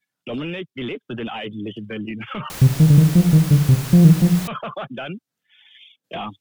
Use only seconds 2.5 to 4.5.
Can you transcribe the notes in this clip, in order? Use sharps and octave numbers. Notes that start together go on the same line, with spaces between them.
C3
D#3
D3
D#3
F3
D#3
D3
C3
F3
D#3
F3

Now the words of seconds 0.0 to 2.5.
Dominik, wie lebst du denn eigentlich in Berlin?